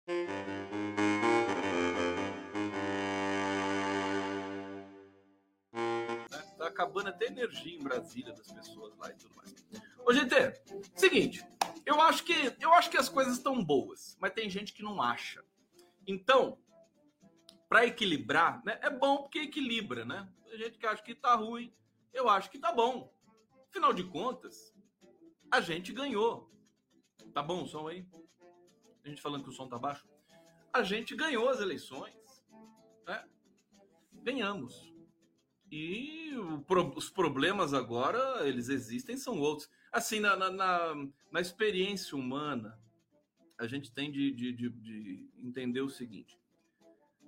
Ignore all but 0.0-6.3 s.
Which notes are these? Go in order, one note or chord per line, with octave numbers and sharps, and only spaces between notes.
F3
G2
G2
G#2
G#2
A#2
G2
F2
G2
F2
G2
F2
G2
G#2
G2
A#2
A#2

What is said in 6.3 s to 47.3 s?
né? Tá acabando até energia em Brasília das pessoas lá e tudo mais. Ô, GT, seguinte, eu acho que eu acho que as coisas estão boas, mas tem gente que não acha. Então, para equilibrar, né? É bom porque equilibra, né? Tem gente que acha que tá ruim, eu acho que tá bom. Afinal de contas, a gente ganhou. Tá bom o som aí? A gente falando que o som tá baixo. A gente ganhou as eleições, né? Ganhamos. E os problemas agora, eles existem, são outros. Assim, na, na, na, na experiência humana, a gente tem de, de, de, de entender o seguinte: